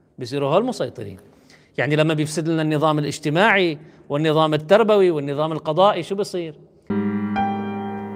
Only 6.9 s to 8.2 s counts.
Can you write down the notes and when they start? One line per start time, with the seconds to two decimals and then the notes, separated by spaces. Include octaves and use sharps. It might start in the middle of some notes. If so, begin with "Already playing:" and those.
Already playing: G#2 G3
7.36 G5